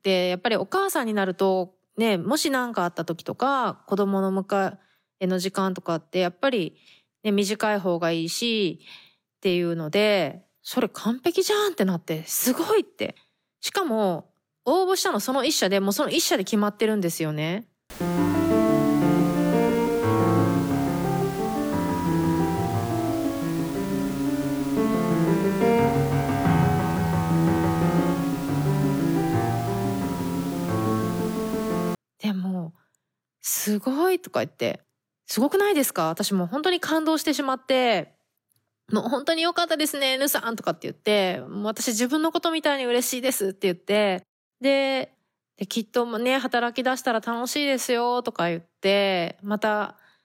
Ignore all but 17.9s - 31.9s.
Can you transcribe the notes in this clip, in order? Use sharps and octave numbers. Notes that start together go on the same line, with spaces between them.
F3
G2
E4
A3
D3
D3
F3
F3
D4
A#3
A#3
A#3
A2
F3
C#3
C#3
C#2
F3
G4
G4
A3
D4
F2
F2
E3
F2
G4
A#2
A#2
E4
C#4
C#4
E3
C#3
G3
C#3
C#3
D4
C#3
C#3
A3
F3
E3
G3
G3
A#3
C#2
C#2
C#2
C#2
E2
E2
E2
E2
E2
E3
E2
E2
F3
C#4
C#3
C#3
D2
G3
C#3
E3
G4
A#2
A#2
G3
C#3
F2
F2
C#3
F3
A2
A3
F3
A3
A3
A3
F3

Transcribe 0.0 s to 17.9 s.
で、やっぱりお母さんになると、ね、もし何かあった時とか、子供の迎えの時間とかって、やっぱり、ね、短い方がいいし、っていうので、それ完璧じゃんってなって、すごいって。しかも、応募したのその一社で、もうその一社で決まってるんですよね。